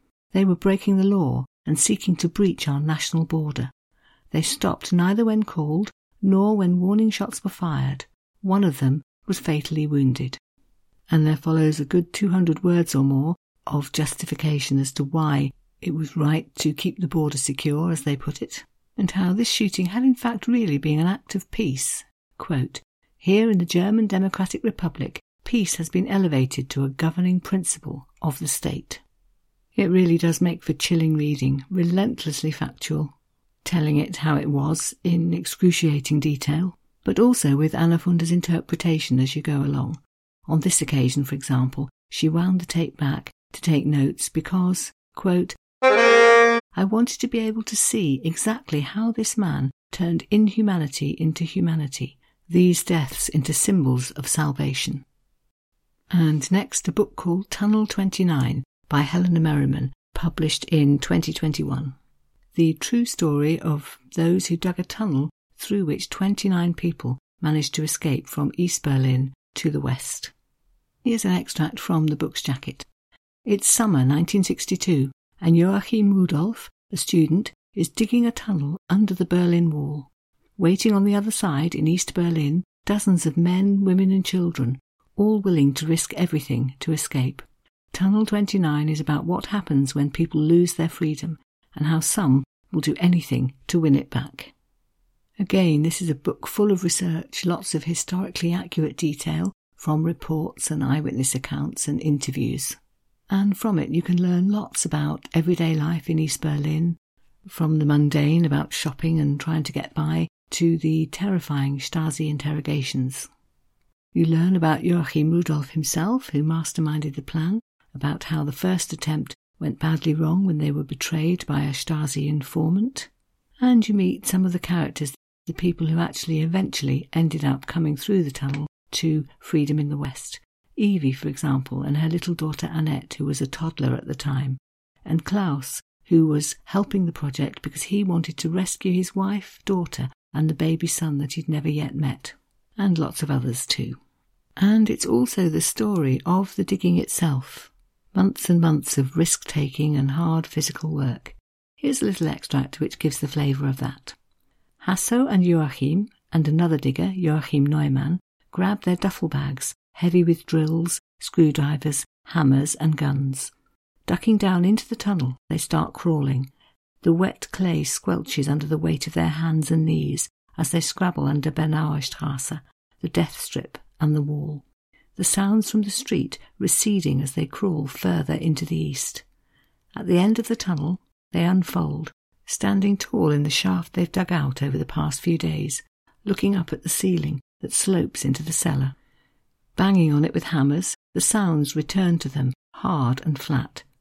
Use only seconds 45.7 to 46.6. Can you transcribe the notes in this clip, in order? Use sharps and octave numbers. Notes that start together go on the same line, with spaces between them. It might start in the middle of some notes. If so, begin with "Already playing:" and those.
C4
G#3
A#3